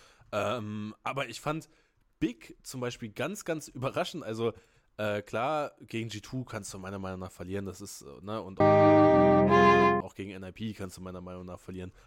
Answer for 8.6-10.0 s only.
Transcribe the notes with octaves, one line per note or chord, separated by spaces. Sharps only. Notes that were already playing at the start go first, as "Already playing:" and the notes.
Already playing: G#2 D#3 G#3 D#4 G4
F2 C3 G3
F4 G#4